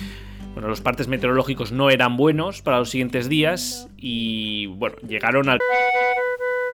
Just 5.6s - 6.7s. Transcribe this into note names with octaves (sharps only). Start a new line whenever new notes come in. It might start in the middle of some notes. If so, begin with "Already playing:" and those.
Already playing: B4
F#5
B4
B4
B4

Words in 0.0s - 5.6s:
Bueno, los partes meteorológicos no eran buenos para los siguientes días y bueno, llegaron al